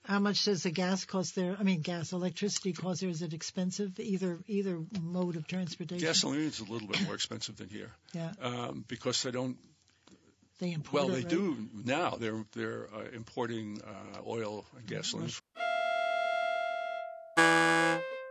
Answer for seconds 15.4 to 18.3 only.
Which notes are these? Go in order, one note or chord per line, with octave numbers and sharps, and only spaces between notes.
E5 F5
E3 D5
C5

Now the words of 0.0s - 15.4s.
How much does the gas cost there? I mean, gas, electricity cost there. Is it expensive? Either either mode of transportation. Gasoline is a little bit more expensive than here Yeah, um, because they don't they import Well, it, they right? do now. They're they're uh, importing uh, oil and gasoline Russia.